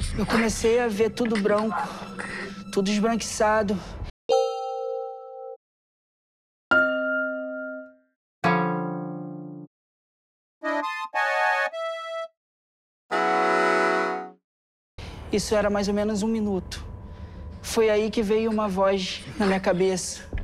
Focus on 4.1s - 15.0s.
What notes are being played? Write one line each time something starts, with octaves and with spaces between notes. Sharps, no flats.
A#4 C5 G5 E6
C4 D#5 F6
D3 F3 G3 C#4
D4 E4 D#5
A5 C6 D#6
C#5 D#5 F#5 G#5 A5
E5
F#3 B3 C#4 E4 F#4 G#4